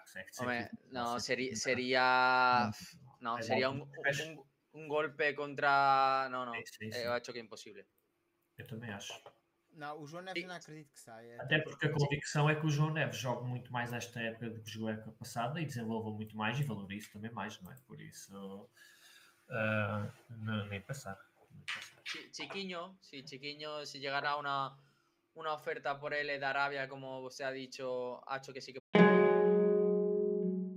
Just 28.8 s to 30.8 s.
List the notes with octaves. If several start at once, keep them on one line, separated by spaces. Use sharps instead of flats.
F#3 G#3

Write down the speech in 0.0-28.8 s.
que é que Hombre, sempre- no, sempre- seri- sería. No, Es sería algo un, que pesa. un- un golpe contra. No, no. Sim, sim, sim. Yo hecho que imposible. Eu também acho. Não, o João Neves eu não acredito que saia. Até porque a convicção é que o João Neves joga muito mais esta época do que jogou a época passada e desenvolva muito mais e valoriza também mais, não é? Por isso, não- nem pensar. Nem pensar. Chi- Chiquiño, si Chiquiño, si llegara una, una oferta por él de Arabia, como usted ha dicho, ha hecho que sí que